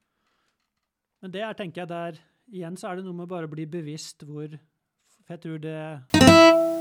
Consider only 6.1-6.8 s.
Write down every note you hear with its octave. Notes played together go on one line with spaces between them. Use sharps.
D#4
C4
E4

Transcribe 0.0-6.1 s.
Men det er, tenker jeg der Igjen så er det noe med bare å bli bevisst hvor For jeg tror det,